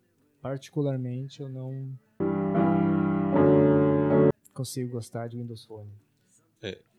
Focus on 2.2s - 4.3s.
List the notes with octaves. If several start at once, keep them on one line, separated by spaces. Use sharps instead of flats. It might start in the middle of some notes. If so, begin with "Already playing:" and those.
Already playing: G2 E3 G3
G2 E3 G3
F#2 D3 F#3 A3 C#4
D3 F#3 A3 C#4